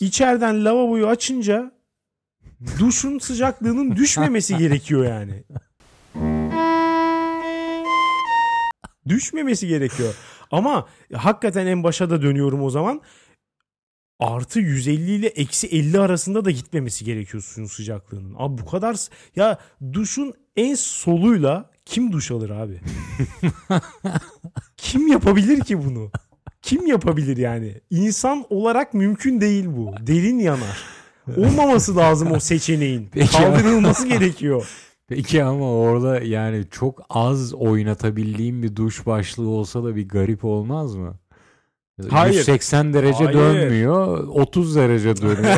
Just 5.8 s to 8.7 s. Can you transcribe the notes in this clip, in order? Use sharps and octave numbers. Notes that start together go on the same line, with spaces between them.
D#2
E4
E4
C6
A#5